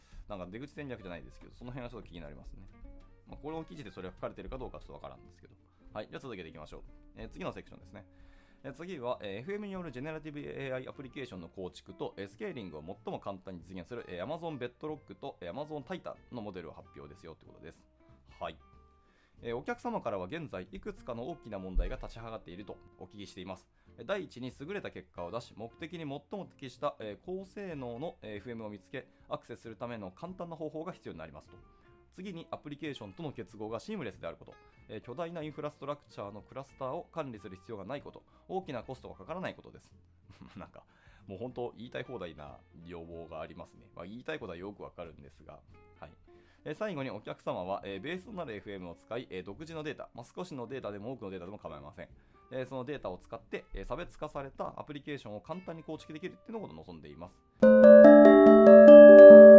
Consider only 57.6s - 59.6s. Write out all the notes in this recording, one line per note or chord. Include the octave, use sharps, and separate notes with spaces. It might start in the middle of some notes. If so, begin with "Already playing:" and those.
A3 C5
A3 D5
D4 E5
G4 E5
A3 E5
A3 D5
D4 D5
G4
D5
A3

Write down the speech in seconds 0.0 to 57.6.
なんか出口戦略じゃないですけど、その辺はちょっと気になりますね。まあ、この記事でそれが書かれているかどうかちょっとわからんですけど。はい、じゃあ続けていきましょう。えー次のセクションですね。次は、え FM によるジェネラティブ AI アプリケーションの構築と、えスケーリングを最も簡単に実現する、え Amazon Bedrock と、え Amazon Titan のモデルを発表ですよということです。はい。えお客様からは現在いくつかの大きな問題が立ち上がっているとお聞きしています。第一に優れた結果を出し、目的に最も適した、え高性能の、FM を見つけ、アクセスするための簡単な方法が必要になりますと。次にアプリケーションとの結合がシームレスであること、え巨大なインフラストラクチャーのクラスターを管理する必要がないこと、大きなコストがかからないことです。なんか、もう本当言いたい放題な要望がありますね。まあ、言いたいことはよくわかるんですが、はい。え最後にお客様は、えベースとなる FM を使い、え独自のデータ、まあ、少しのデータでも多くのデータでも構いません。えそのデータを使って、え差別化されたアプリケーションを簡単に構築できるっていうのを望んでいます。